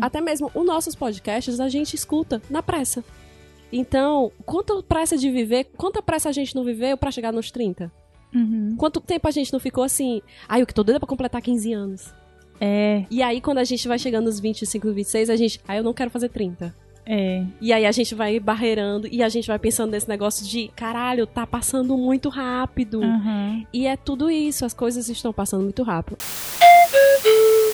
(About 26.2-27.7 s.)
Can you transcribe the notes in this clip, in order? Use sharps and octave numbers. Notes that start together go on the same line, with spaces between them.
F5
C#5
A4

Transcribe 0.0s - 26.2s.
Isso. Até mesmo os nossos podcasts a gente escuta na pressa. Então, quanta pressa de viver, quanta pressa a gente não viveu pra chegar nos 30? Uhum. Quanto tempo a gente não ficou assim? Ai, eu que tô doida pra completar 15 anos. É, E aí, quando a gente vai chegando nos 25, 26, a gente. Ah, eu não quero fazer 30. É. E aí a gente vai barreirando e a gente vai pensando nesse negócio de caralho, tá passando muito rápido. Uhum. E é tudo isso, as coisas estão passando muito rápido.